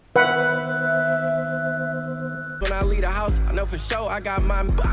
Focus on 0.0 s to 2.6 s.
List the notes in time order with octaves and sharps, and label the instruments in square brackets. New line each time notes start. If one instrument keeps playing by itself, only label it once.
[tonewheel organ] D#3 B3 C5 [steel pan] B4 F#5 [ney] E5 [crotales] E6 F#6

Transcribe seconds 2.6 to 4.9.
When I leave the house, I know for sure I got my.